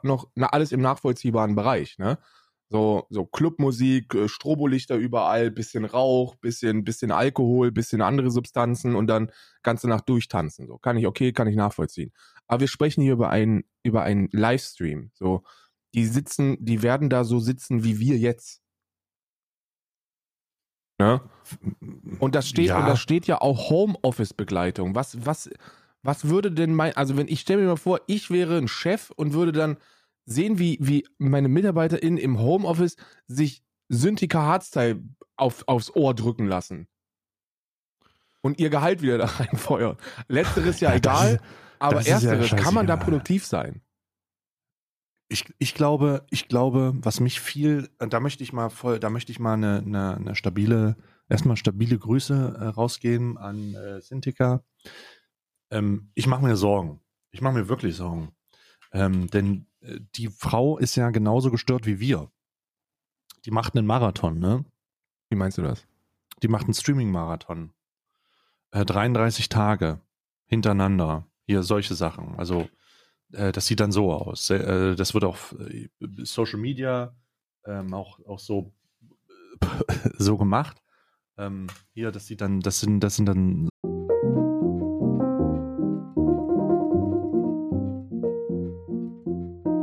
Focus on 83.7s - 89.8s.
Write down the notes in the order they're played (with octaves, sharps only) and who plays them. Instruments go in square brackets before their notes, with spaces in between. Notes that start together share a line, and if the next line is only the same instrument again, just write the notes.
[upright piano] F2 G4
A#4
C3 G3 A#3
D#4
F2 F4
D#4
C3 G3 A#3 D#4
C4
D#2
D#3 G3
D#2 D#4
F4
D#4
F4
D#3 G3 D#4
F4
D#4
G2 F4
D#4
F4
D#4
F3 A#3 F4
D#4
G2 C4
F3 A#3
A#4
F2
F3 A#3
F2 F4
F3 D#4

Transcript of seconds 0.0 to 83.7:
noch na, alles im nachvollziehbaren Bereich, ne? So, so Clubmusik, äh, Strobolichter überall, bisschen Rauch, bisschen, bisschen Alkohol, bisschen andere Substanzen und dann ganze Nacht durchtanzen. So, kann ich, okay, kann ich nachvollziehen. Aber wir sprechen hier über einen, über einen Livestream. So, die sitzen, die werden da so sitzen wie wir jetzt. Ne? Und das steht, Ja. und das steht ja auch Homeoffice-Begleitung. Was, was, was würde denn mein, also wenn ich stelle mir mal vor, ich wäre ein Chef und würde dann sehen, wie, wie meine MitarbeiterInnen im Homeoffice sich Synthika Hardstyle auf, aufs Ohr drücken lassen. Und ihr Gehalt wieder da reinfeuern. Letzteres ja, Ja, egal, ist- aber ist ja ersteres kann man da produktiv sein. Ich, ich glaube, ich glaube, was mich viel, da möchte ich mal voll, da möchte ich mal eine, eine, eine stabile, erstmal stabile Grüße äh, rausgeben an äh, Sintika. Ähm, ich mache mir Sorgen. Ich mache mir wirklich Sorgen. Ähm, denn die Frau ist ja genauso gestört wie wir. Die macht einen Marathon, ne? Wie meinst du das? Die macht einen Streaming-Marathon. Äh, 33 Tage hintereinander. Hier solche Sachen. Also, äh, das sieht dann so aus. Äh, das wird auf äh, Social Media ähm, auch, auch so, so gemacht. Ähm, hier, das sieht dann, das sind, das sind dann